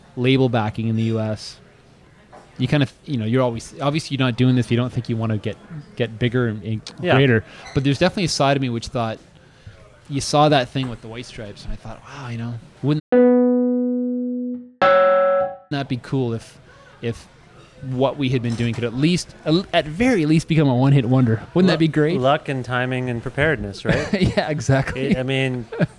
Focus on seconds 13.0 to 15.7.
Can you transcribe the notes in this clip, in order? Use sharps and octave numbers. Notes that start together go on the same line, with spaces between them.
B3
C#5 F#5 G5 E6 G#6